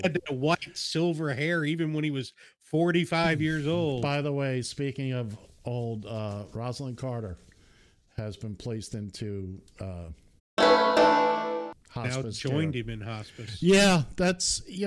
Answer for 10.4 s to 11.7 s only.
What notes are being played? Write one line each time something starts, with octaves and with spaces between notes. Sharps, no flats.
A3 C#4 B4
E3 A3 D4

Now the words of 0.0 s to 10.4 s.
had that white silver hair even when he was 45 years old. By the way, speaking of old, uh, Rosalynn Carter has been placed into uh,